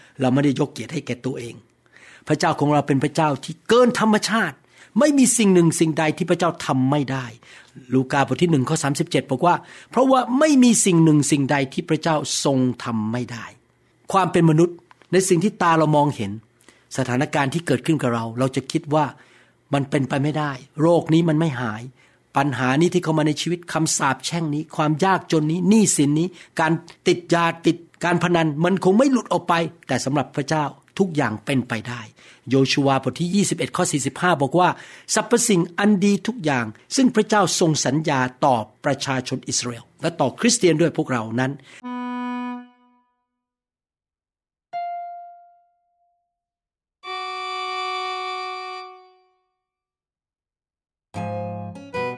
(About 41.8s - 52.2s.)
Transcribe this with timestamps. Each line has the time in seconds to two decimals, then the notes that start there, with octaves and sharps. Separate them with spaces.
41.84 B3
44.73 F5
47.05 F#4 D6
51.14 G#2 F3 G#5
51.75 C#4
51.94 B2 G3 B4